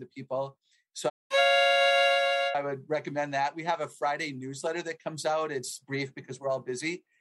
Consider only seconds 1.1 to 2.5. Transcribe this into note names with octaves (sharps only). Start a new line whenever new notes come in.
C#5 F5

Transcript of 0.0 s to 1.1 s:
the people. So